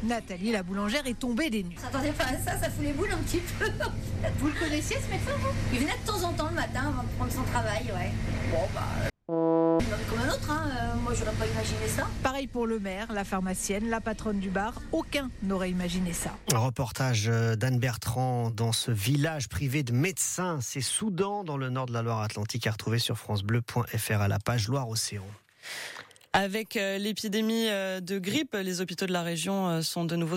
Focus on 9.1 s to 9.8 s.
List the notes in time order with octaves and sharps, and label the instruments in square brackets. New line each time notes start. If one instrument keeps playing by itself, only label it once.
[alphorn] E3